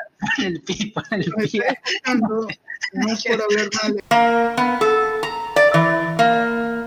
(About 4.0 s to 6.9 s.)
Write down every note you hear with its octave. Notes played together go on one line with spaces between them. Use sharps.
A#3
B3
A4
A#5
D5
E3
A#3